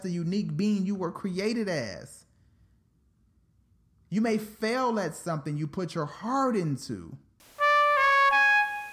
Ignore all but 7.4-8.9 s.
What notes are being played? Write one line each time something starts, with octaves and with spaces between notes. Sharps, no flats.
D5
C#5
G#5